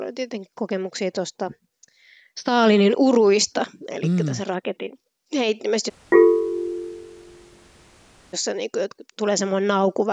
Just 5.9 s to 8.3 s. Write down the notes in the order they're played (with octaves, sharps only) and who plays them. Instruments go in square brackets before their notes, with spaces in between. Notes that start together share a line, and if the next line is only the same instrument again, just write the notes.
[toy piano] F4 G4 A4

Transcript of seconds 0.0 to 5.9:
oli tietenkin kokemuksia tuosta Stalinin uruista, eli mm. tässä raketin heittimestä,